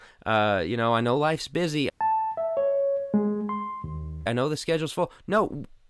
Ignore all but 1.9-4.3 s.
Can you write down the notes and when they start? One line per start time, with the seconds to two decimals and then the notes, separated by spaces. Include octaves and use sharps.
2.01 A5
2.37 E5
2.57 C#5
3.14 G#3
3.49 C6
3.84 D#2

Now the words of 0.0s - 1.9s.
uh, you know i know life's busy.